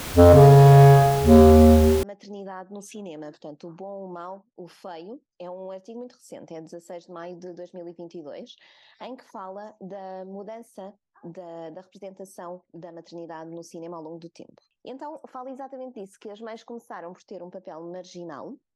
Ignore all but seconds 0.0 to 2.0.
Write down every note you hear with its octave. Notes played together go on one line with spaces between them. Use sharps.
F2
C#3
D#2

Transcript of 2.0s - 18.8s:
maternidade no cinema, portanto, o bom, o mau, o feio. É um artigo muito recente, é 16 de maio de 2022, em que fala da mudança da, da, representação da maternidade no cinema ao longo do tempo. Então, fala exatamente disso, que as mães começaram por ter um papel marginal,